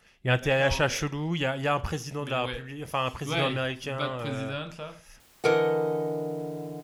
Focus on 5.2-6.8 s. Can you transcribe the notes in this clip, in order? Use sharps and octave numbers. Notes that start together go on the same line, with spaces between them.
D3 E3 A#4 D#5 F#5